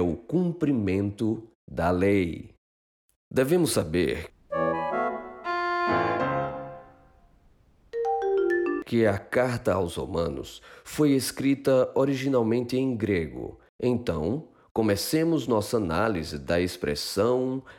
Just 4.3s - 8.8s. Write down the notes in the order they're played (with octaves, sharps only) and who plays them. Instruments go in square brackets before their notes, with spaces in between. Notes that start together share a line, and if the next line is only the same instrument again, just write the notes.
[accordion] E2 E3 C#5 D5
G#5 B5
A3 B3 F#4 E5 F5
[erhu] F4
[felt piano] A1 E3 A3
C#2 C#3 C5
[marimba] A#4
G5
G4
F4
A6
D4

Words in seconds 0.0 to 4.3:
o cumprimento da lei. Devemos saber